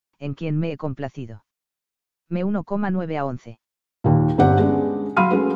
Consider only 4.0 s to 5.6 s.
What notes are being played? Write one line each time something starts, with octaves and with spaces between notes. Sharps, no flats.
D#2 A#2
G1 C4 D4 G4 F#5
G#3 B3 C#4 D4
F#3 F5 B5 C6 F6 D#7
G#3 A3 C#4 F#4 B4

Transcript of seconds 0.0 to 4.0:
en quien me he complacido. Me 1,9 a 11.